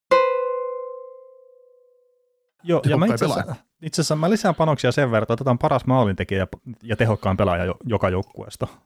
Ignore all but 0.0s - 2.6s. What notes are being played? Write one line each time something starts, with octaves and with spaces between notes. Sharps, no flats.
B4 C5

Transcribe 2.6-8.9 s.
Joo, ja mä tehokkain itse pelaaja. asiassa, itse asiassa mä lisään panoksia sen verran, että otetaan paras maalintekijä ja, ja tehokkaan pelaaja jo, joka joukkueesta.